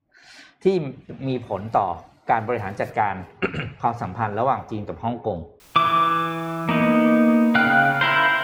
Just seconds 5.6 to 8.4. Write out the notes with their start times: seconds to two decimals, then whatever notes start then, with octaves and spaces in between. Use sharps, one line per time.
5.76 E3 D6
6.69 A#3 B3 D#4
7.55 C#3 F5 G5 F6 F#6
8.01 E4 A#4 C5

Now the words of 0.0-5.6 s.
ที่มีผลต่อการบริหารจัดการความสัมพันธ์ระหว่างจีนกับฮ่องกง